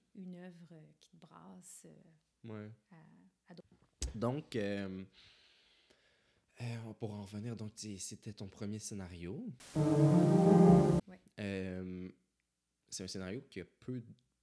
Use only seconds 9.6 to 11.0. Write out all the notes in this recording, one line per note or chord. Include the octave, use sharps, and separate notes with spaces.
D3 D#3
D#3
F3
G3
F3 G#3
D2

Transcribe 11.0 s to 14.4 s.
Ouais. Euh, c'est un scénario qui a peu,